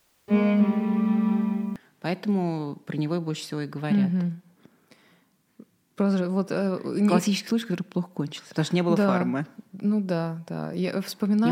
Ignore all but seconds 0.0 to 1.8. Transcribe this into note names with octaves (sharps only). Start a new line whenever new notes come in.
G#3 A#3
G3 A3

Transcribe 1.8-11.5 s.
Поэтому про него больше всего и говорят. Угу. Просто вот, э, Классический случай, который плохо кончился, потому что не было да, фармы. Ну да, да. Я вспоминаю...